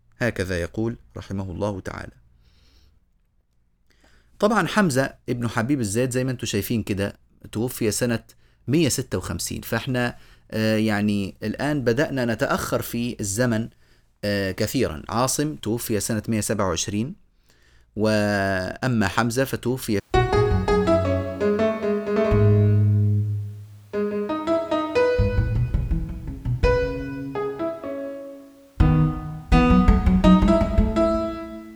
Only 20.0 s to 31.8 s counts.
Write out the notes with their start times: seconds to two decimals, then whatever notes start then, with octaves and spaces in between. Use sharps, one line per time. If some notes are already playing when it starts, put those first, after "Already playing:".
20.14 B2 F#4
20.33 A2 G#4
20.51 F#2
20.68 F#2 G#4
20.87 E4
21.05 C#4
21.41 G#3
21.59 A3
21.83 G#3
22.07 G#3
22.16 A3
22.24 G#3
22.31 G#2
23.93 G#3
24.11 G#3
24.29 D#4
24.47 E4
24.71 D#4
24.95 B4
25.19 G#2
25.37 A2
25.55 B2
25.74 C#3
25.91 E3
26.09 E3
26.27 C#3
26.45 B2
26.63 C#3 B4
27.35 G#4
27.59 E4
27.84 C#4
28.80 D#3 B3
29.52 E3 B3
29.70 F#3
29.88 A3
30.06 F#3
30.24 F#3 D#4
30.42 G#3
30.48 E4
30.61 A3
30.78 A3
30.96 E4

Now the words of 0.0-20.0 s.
هكذا يقول رحمه الله تعالى. طبعا حمزة ابن حبيب الزيد زي ما أنتم شايفين كده توفي سنة 156 فاحنا آه، يعني الآن بدأنا نتأخر في الزمن آه، كثيرا. عاصم توفي سنة 127 وأما حمزة فتوفي